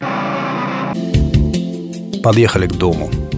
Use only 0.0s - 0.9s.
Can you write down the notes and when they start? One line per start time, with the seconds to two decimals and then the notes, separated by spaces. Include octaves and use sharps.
0.02 C#3 E3 G3 C4
0.13 B3
0.34 C#4
0.45 C4
0.56 B3
0.67 C4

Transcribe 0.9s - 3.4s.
Подъехали к дому.